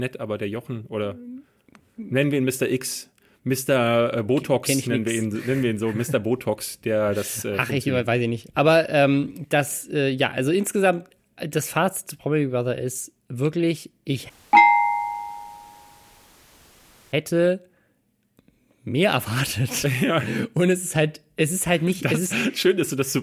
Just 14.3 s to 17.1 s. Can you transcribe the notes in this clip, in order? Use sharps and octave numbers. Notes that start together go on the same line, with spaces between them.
G#5 A#5 C7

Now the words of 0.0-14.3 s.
nett, aber der Jochen oder nennen wir ihn Mr. X, Mr. äh, Botox, nennen wir, ihn, nennen wir ihn so, Mr. Botox, der das. Äh, Ach, ich weiß ich nicht. Aber ähm, das, äh, ja, also insgesamt, das Fazit zu Promi Brother ist wirklich, ich